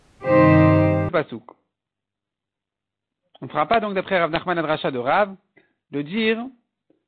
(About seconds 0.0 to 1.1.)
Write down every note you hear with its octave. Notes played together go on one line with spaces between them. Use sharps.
G2 C3 D#3 D#4 G4 C5